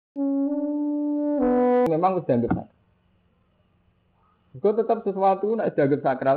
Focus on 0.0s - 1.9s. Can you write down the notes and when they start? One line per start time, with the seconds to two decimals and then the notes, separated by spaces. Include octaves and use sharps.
0.17 C#4
0.47 D4
1.40 B3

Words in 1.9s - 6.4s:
memang wis dianggap sakral. Kau tetap sesuatu nak dianggap sakral